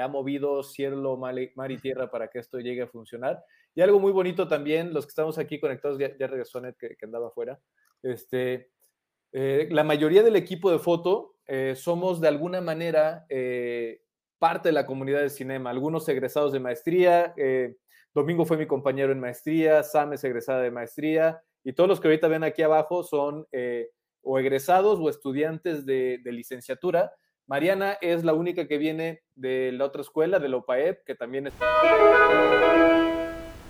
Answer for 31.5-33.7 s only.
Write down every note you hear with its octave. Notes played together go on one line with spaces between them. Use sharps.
B4 D#5
D#4
E4
A4
E4 G#4
G#4 B4
D#3 F#3 B3 D#4 G#4 B4
G#4 B4
G#4 B4
E4 G#4
E4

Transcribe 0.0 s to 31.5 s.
ha movido cielo, mar y tierra para que esto llegue a funcionar. Y algo muy bonito también, los que estamos aquí conectados, ya, regresó Net que, andaba afuera, este, eh, la mayoría del equipo de foto eh, somos de alguna manera parte de la comunidad de cinema, algunos egresados de maestría, Domingo fue mi compañero en maestría, Sam es egresada de maestría y todos los que ahorita ven aquí abajo son eh, o egresados o estudiantes de, licenciatura. Mariana es la única que viene de la otra escuela, de la OPAEP, que también